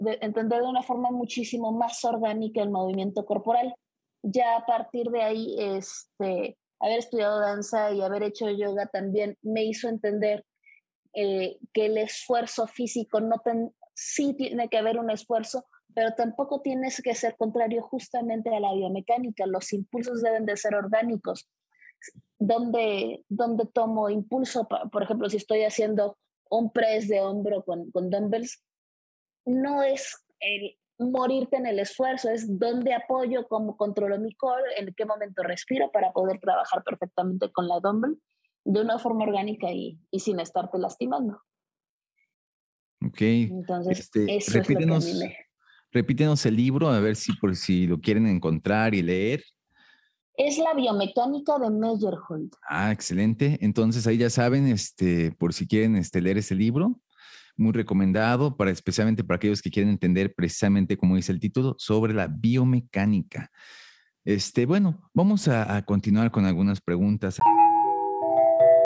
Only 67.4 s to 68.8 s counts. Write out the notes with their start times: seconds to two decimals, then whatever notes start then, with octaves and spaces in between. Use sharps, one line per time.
67.41 A#5
67.46 E4 G#5
67.84 G4 B4
68.21 E4 E5
68.30 G5
68.37 E5
68.59 G4 B4 E5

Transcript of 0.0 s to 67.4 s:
entender de una forma muchísimo más orgánica el movimiento corporal. Ya a partir de ahí, este, haber estudiado danza y haber hecho yoga también me hizo entender eh, que el esfuerzo físico no sí tiene que haber un esfuerzo, pero tampoco tienes que ser contrario justamente a la biomecánica. Los impulsos deben de ser orgánicos. Donde, donde tomo impulso, por ejemplo, si estoy haciendo un press de hombro con, con dumbbells, no es el morirte en el esfuerzo, es dónde apoyo, cómo controlo mi core, en qué momento respiro para poder trabajar perfectamente con la dumbbell de una forma orgánica y, y sin estarte lastimando. Ok. Entonces, este, eso repítenos, es lo que repítenos el libro, a ver si por si lo quieren encontrar y leer. Es la biomecánica de Meyerhold. Ah, excelente. Entonces ahí ya saben, este, por si quieren este, leer ese libro, muy recomendado, para, especialmente para aquellos que quieren entender precisamente, como dice el título, sobre la biomecánica. Este, bueno, vamos a, continuar con algunas preguntas,